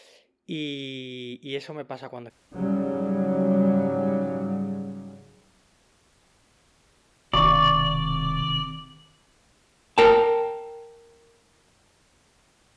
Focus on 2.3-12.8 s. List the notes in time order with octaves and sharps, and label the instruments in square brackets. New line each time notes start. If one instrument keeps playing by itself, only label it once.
[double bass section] G#2 C#3 F#3 G3
[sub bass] E1 [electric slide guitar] C3 D#3 F5 [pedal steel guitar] D5 [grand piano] C#6
[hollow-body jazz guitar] A#4 G5 A5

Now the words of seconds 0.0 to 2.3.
Y, y, eso me pasa cuando